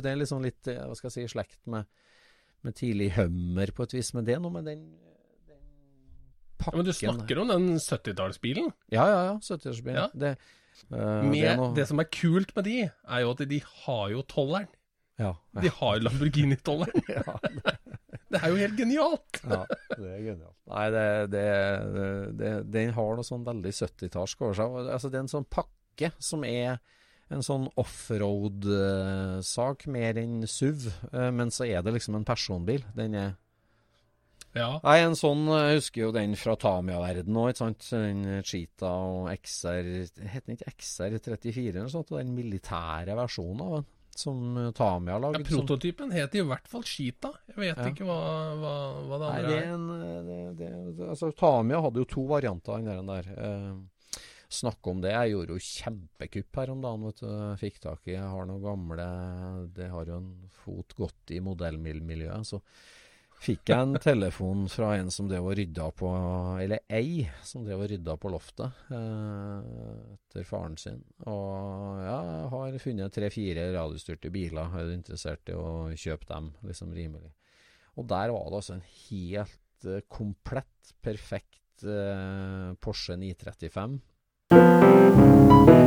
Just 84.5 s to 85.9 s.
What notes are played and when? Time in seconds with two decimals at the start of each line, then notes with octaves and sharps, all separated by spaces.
84.51 F3 B3
84.82 G3 C4 G4
85.15 C2 G#2 C#3
85.50 B5
85.67 B2 E3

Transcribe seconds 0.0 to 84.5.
Det er liksom litt, eh, hva skal jeg si, slekt med, med tidlig Hummer på et vis. Men det er noe med den, den Ja, men du snakker om den 70-tallsbilen? Ja, ja, ja. 70-tallsbilen. Ja. Det, det er noe- det som er kult med de, er jo at de har jo tolleren. ja, De har jo Lamborghini-tolleren. ja, Det er jo helt genialt! Ja, det er genialt. Nei, det, det, det, det, den har noe sånn veldig 70-tallsk over seg. Altså, det er en sånn pakke som er en sånn offroad-sak, mer enn SUV. eh, Men så er det liksom en personbil. Den er Ja. Nei, en sånn Jeg husker jo den fra Tamia-verden òg, ikke sant. Den Cheeta og XR Heter den ikke XR34 eller noe sånt? Den militære versjonen av den. som Tamia Tamiya har Ja, lagd. prototypen het i hvert fall Cheeta. Jeg vet Ja. ikke hva, hva, hva det Nei, det er. er en eh, det, det, altså, Tamiya hadde jo to varianter av den der. Eh, snakk om det. Jeg gjorde jo kjempekupp her om dagen. vet du. Fikk tak i Jeg har noen gamle Det har jo en fot godt i modellmiljøet. Så fikk jeg en telefon fra en som drev og rydda på Eller ei som drev og rydda på loftet eh, etter faren sin. Og ja, har funnet tre-fire radiostyrte biler. Er du interessert i å kjøpe dem liksom rimelig? Og der var det altså en helt eh, komplett, perfekt eh, Porsche 935.